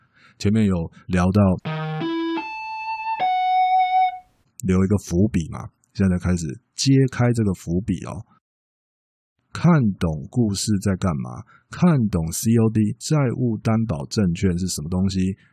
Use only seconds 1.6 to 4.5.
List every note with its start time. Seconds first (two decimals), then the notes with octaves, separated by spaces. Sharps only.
1.66 D#3
2.01 E4
2.37 A5
3.21 F#5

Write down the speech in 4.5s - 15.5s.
留一个伏笔嘛，现在开始揭开这个伏笔哦。看懂故事在干嘛？看懂 COD 债务担保证券是什么东西，